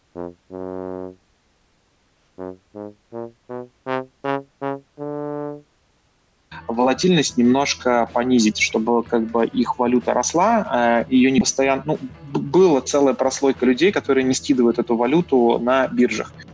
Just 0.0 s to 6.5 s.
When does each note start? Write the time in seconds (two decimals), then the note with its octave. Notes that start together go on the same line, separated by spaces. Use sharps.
0.15 F2
0.51 F#2
2.38 F#2
2.75 G#2
3.13 A#2
3.49 B2
3.87 C3
4.24 C#3
4.62 C#3
4.99 D3